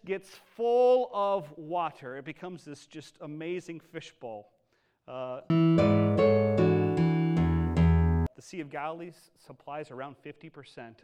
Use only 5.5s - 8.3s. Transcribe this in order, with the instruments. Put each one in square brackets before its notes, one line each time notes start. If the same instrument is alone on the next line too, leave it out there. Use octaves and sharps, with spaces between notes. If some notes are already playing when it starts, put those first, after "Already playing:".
Already playing: [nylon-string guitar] E3
G#2 B4 D5
G#2 A4 C#5
E3 D4 F#4
E3
E2
E2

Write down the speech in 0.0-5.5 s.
gets full of water. It becomes this just amazing fishbowl. Uh,